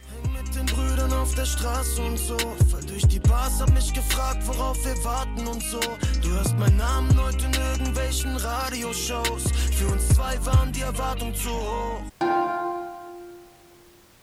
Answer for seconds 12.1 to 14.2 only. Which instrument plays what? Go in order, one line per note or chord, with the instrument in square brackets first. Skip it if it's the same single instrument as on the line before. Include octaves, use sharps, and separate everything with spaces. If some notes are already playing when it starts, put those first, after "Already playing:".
[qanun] F4 [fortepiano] G5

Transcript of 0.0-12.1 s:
Mit den Brüdern auf der Straße und so. Fall durch die Bars, hab mich gefragt, worauf wir warten und so. Du hörst meinen Namen heute in irgendwelchen Radioshows. Für uns zwei waren die Erwartungen zu hoch.